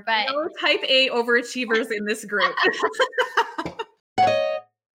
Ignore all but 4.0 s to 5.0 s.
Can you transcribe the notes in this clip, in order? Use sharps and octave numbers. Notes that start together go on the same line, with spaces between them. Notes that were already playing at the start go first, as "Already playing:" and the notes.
C#5 D#5 F#5